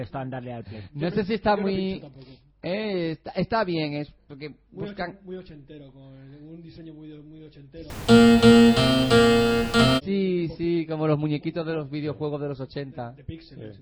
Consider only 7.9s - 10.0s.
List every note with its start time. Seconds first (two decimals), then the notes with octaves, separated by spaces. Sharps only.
8.09 A#2 A#3
8.43 A#2 A#3
8.77 C3 C4
9.11 A#2 A#3
9.74 A#3
9.79 C3 C4